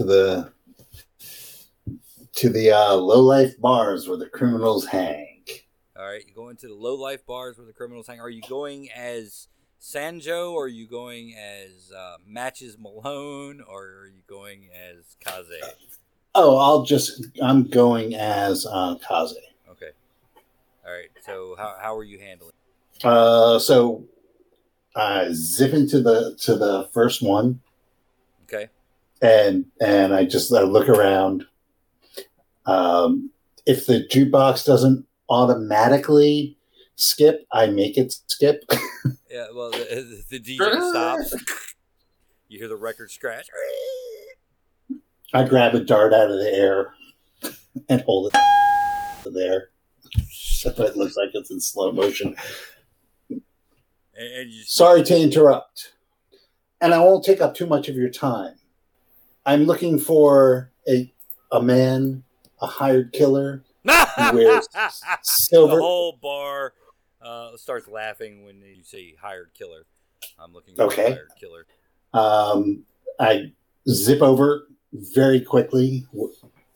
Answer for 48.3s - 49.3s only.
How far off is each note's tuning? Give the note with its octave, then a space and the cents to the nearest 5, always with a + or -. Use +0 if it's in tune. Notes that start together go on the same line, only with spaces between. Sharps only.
G#5 -35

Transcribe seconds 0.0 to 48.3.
the to the uh, low life bars where the criminals hang. All right, you go into the low life bars where the criminals hang. Are you going as Sanjo, or are you going as uh, Matches Malone, or are you going as Kaze? Oh, I'll just I'm going as uh, Kaze. Okay. All right. So how how are you handling? Uh, so I zip into the to the first one Okay. and and I just I look around. Um, if the jukebox doesn't automatically skip, I make it skip. Yeah. Well, the, the DJ stops. You hear the record scratch. I grab a dart out of the air and hold